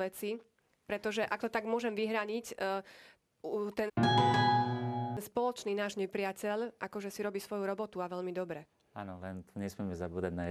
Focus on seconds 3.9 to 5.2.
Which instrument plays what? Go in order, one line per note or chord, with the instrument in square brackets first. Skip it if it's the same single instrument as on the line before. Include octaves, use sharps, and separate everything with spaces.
[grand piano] A#2
[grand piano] B2 [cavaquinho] G#5
[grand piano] B2 [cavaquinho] B4
[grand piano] B2 [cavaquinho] G#5